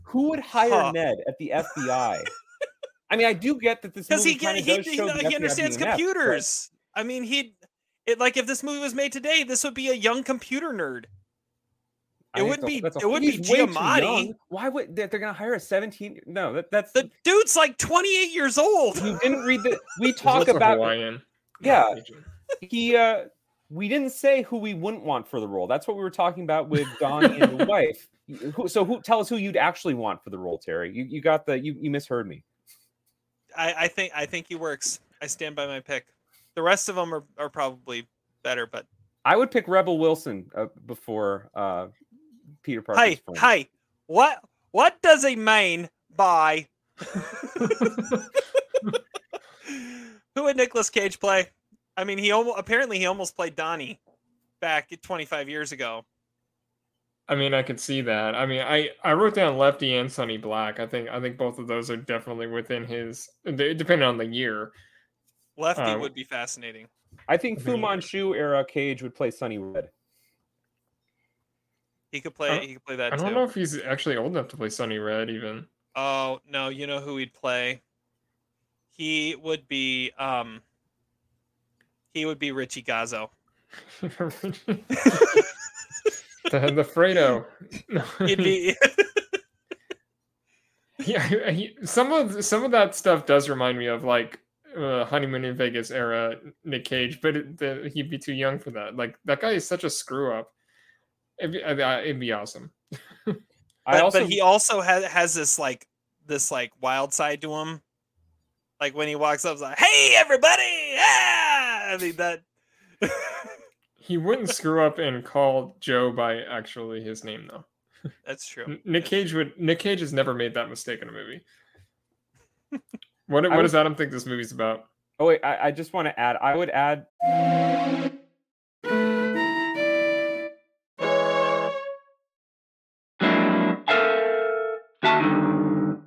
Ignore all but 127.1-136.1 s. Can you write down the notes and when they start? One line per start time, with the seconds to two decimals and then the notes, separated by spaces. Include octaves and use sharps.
127.21 E3 C4 C#4 F5
128.86 A3 B4
129.34 E4 A#5
129.74 E4 D5
131.00 E3 G#3 C#5
133.21 F2 F#3 G#3 A#3 D4 E4
133.88 A4 A#4 D5 E5 F5 G#5
135.03 D#2 F#4 E5 A5
135.20 G2 D3 D#3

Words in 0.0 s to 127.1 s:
Who would hire Huh. Ned at the FBI? I mean, I do get that this Because he get, he, he, he understands being inept, but- computers. I mean, he it like if this movie was made today, this would be a young computer nerd. I It wouldn't be- a- it wouldn't be he's way too Giamatti. Why would they're, they're gonna hire a 17? No, that, that's The dude's like 28 years old. you didn't read the. We talk about Hawaiian. Yeah. he uh we didn't say who we wouldn't want for the role. That's what we were talking about with Donnie and the wife. Who, so who tell us who you'd actually want for the role, Terry? You you got the you, you misheard me. I, I think I think he works. I stand by my pick. The rest of them are, are probably better, but I would pick Rebel Wilson uh, before uh Peter Parker's hey, friend. hey, what what does he mean by who would Nicolas Cage play? I mean, he almost apparently he almost played Donnie back 25 years ago. I mean, I could see that. I mean, I I wrote down Lefty and Sonny Black. I think I think both of those are definitely within his. Depending on the year. Lefty Uh, would be fascinating. I think I Fu Manchu era Cage would play Sonny Red. He could play. He could play that I don't know if he's actually old enough to play Sonny Red even. Oh no, you know who he'd play? He would be um he would be Richie Gazzo. the the Fredo. He'd be yeah, he, some of some of that stuff does remind me of like uh, honeymoon in Vegas era Nick Cage, but it, the, he'd be too young for that. Like that guy is such a screw up. It'd be, it'd be awesome. I but, also but he also has has this like this like wild side to him. Like when he walks up, like, "Hey, everybody!" Ah! I mean that. He wouldn't screw up and call Joe by actually his name though. That's true. N- Nick Cage would. Nick Cage has never made that mistake in a movie. What what would- does Adam think this movie's about? Oh wait, I, I just want to add. I would add.